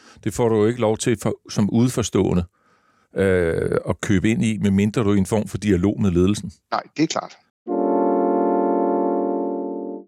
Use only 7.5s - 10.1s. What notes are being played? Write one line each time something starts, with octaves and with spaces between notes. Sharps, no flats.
G3 A#3 C#4 D4 F4 A4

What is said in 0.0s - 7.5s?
det får du jo ikke lov til for, som udforstående øh, at købe ind i, medmindre du er i en form for dialog med ledelsen. Nej, det er klart.